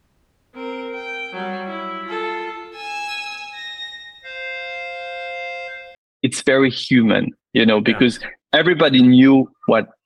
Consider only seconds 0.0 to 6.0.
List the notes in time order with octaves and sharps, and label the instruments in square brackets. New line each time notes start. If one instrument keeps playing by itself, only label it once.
[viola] C4 A#4
G5
F#3 G3
E4
F4 A4
[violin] G#5 E6
A#6
[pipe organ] C5 F5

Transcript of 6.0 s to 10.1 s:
it's very human, you know, because everybody knew what